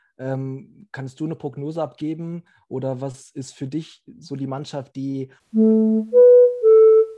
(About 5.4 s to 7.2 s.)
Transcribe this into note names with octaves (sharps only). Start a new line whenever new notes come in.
A3
B4
A4